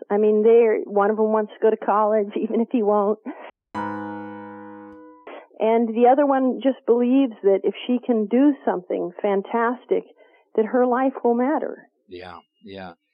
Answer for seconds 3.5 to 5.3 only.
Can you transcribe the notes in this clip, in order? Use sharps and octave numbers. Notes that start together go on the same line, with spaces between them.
G#2 D#4 B4 G#5 A#5 B5 F6 F#6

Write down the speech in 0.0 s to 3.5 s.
I mean, they're, one of them wants to go to college, even if he won't.